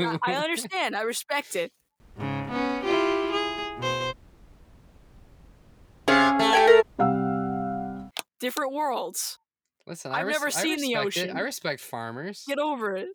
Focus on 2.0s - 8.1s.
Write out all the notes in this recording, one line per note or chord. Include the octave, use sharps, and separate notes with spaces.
G#2 C#3
B3 C#4
E4 F4 G4
G#4
B2 C5
C3 C#4 G#4 F5
A3
G4 G5 G#5
A#4
C3 G3 F5 F#5 E6